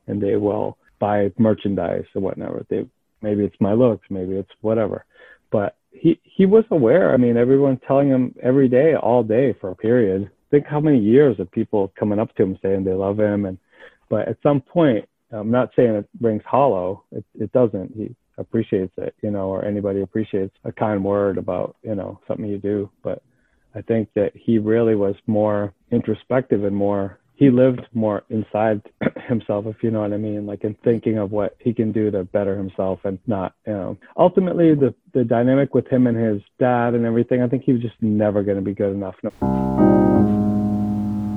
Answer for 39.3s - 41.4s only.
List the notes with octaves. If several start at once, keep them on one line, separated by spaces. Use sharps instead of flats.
C2
A#2 G3 C4 D#4
G#2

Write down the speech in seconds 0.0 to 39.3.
And they will buy merchandise or whatever. They, maybe it's my looks, maybe it's whatever. But he, he was aware. I mean, everyone telling him every day, all day for a period. Think how many years of people coming up to him saying they love him. And, but at some point, I'm not saying it rings hollow. It, it doesn't. He, appreciates it, you know, or anybody appreciates a kind word about, you know, something you do. But I think that he really was more introspective and more he lived more inside himself, if you know what I mean, like in thinking of what he can do to better himself and not, you know, ultimately the, the dynamic with him and his dad and everything, I think he was just never going to be good enough no